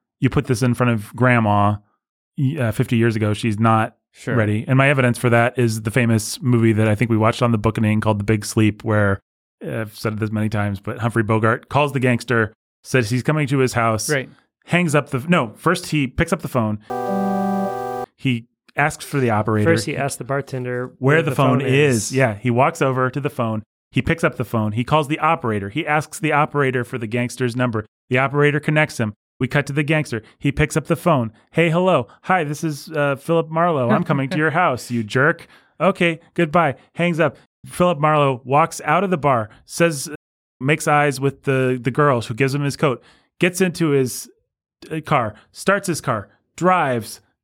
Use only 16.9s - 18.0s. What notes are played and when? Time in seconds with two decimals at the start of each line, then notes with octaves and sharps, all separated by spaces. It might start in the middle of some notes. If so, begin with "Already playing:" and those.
Already playing: B2 B3 G4
17.07 G3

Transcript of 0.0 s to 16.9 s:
You put this in front of grandma uh, 50 years ago. She's not Sure. ready. And my evidence for that is the famous movie that I think we watched on the booking called The Big Sleep, where uh, I've said this many times, but Humphrey Bogart calls the gangster, says he's coming to his house, Right. hangs up the no. First, he picks up the phone.